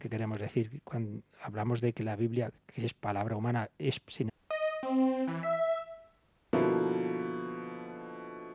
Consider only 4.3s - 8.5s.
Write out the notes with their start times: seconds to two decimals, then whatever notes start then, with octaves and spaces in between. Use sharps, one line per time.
4.51 D#5
4.83 C4
5.28 E3
5.43 E5
6.53 B2 D3 F3 A#3 E4